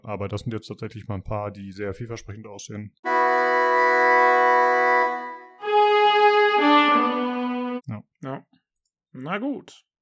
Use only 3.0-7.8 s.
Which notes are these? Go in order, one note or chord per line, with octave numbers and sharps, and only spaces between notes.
B3 E4 F#4 B5
G#4
D4
B3